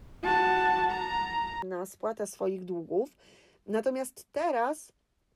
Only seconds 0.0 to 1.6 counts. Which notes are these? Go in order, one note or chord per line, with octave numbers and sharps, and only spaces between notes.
F#4 A5
A#5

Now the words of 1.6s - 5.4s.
na spłatę swoich długów. Natomiast teraz